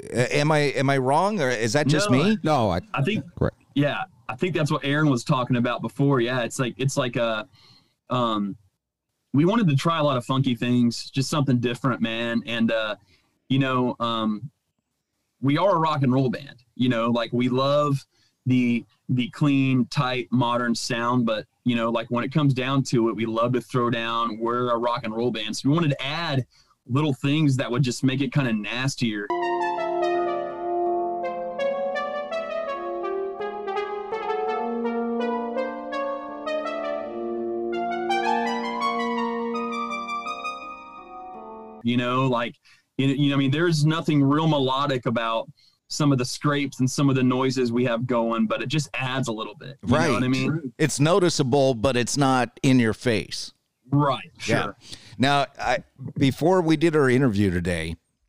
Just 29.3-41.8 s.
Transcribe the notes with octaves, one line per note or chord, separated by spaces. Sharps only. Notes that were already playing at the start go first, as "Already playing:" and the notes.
Already playing: F3 B5 C6
C#3 A#5
A5
F3 E5
D#5
C3
D5
F3
A3
G#3 C5
B3 C#5
G#3 D5
D5
G#3 E5
D#5
F4 C#5
G#3 G4
G#3 G#4
G4
G#3 G#4
F#3 A4
G#4
A4
A#3 A4
A#3 A#4
D4 B4
D4 C5
D4 C#5
A3
D#5
F#4 E5
D5
A#2
A#2
F3 F5
F#5
A#3 G5
G#5
A5
G3 B5
C6
A#3 C#6
B5
A#3 A#5
G3 D#6
D6
G3 D6
D6
C4 D#6
D#6
D#4
F#4
A3